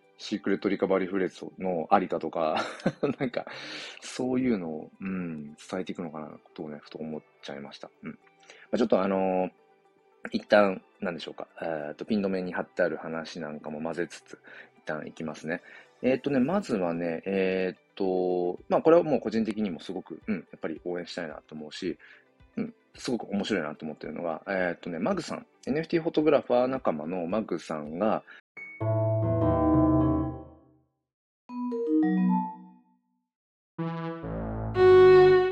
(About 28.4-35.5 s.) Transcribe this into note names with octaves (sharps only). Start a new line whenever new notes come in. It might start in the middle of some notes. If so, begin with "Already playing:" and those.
C#7
A2
E2
D#2
C3
C#4
B3
A#4
D#4
F#3
B3
A5
E3
A1
G1 F#4